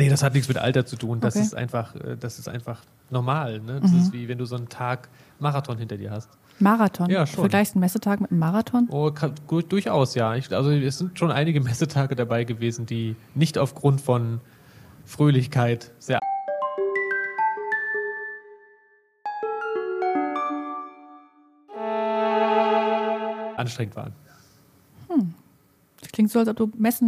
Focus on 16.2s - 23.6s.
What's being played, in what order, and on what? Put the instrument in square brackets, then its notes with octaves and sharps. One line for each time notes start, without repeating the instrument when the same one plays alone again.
[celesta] G5
D5
C6
G4
B6
G6
B6
A5
G#4
A6
G#4
[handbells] G#5
A4
F6
F#4
F#5
D4
D6
[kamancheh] A3 G#4